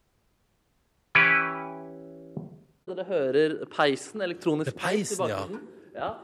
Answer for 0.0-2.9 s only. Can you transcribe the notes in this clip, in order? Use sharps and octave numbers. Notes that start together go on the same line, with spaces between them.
E3 C#4 E4 G4 B4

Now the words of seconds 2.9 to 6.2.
Dere hører peisen, elektronisk peisen, i ja. bakgrunnen. Ja.